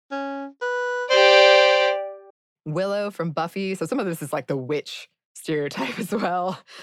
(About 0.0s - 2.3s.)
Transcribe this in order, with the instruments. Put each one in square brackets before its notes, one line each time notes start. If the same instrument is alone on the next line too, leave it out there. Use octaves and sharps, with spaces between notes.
[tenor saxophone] C#4
B4
[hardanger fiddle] G4 D5 [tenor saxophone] C5